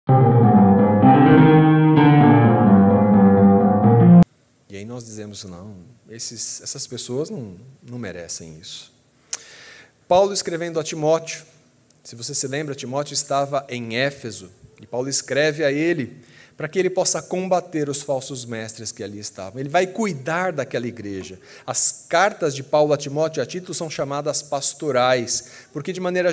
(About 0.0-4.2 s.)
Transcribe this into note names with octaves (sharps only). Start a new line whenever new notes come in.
C3
A#2
A#2
G#2
G2
G#2
C3
D3
D#3
D#3
D3
A#2
G#2
G2
G#2
G2
G2
G#2
A#2
F3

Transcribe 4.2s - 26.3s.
E aí nós dizemos: não, esses, essas pessoas não, não merecem isso. Paulo escrevendo a Timóteo, se você se lembra, Timóteo estava em Éfeso, e Paulo escreve a ele para que ele possa combater os falsos mestres que ali estavam. Ele vai cuidar daquela igreja. As cartas de Paulo a Timóteo e a Tito são chamadas pastorais, porque de maneira